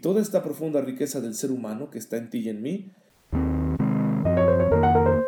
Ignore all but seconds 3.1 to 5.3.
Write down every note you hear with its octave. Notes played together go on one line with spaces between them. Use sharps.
D#2 D#3 G#3 C4
C3 D#3 G#3 C4
F#2 F3 C4 D#5
C#5
C5
C#5
F2 D#3 A#3 A#4
F#5
A#4
C5